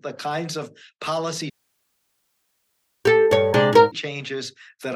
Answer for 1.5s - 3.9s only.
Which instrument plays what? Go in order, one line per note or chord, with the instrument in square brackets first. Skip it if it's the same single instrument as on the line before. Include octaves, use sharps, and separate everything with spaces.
[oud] G4 A4
G2 C#5
C3 G#3 D4
G#2 A#4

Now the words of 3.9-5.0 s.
changes that